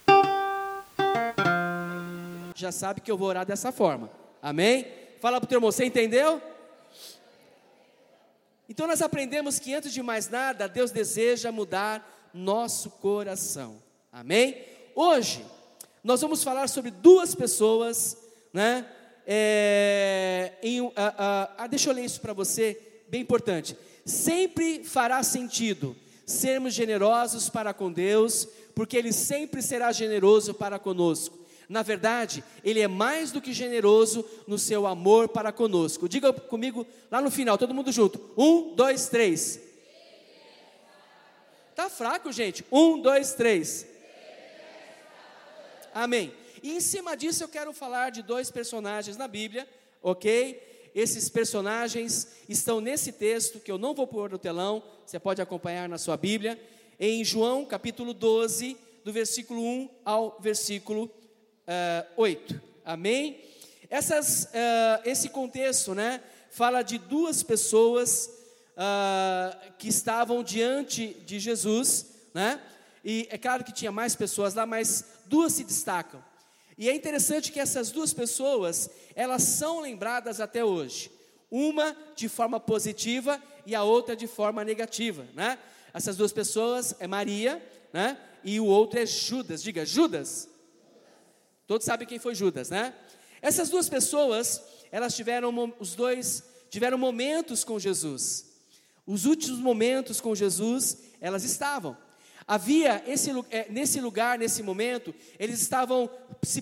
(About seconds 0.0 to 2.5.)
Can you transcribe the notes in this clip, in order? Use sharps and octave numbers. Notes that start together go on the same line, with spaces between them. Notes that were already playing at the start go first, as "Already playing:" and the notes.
G4
G4
G4
A#3
G3
F3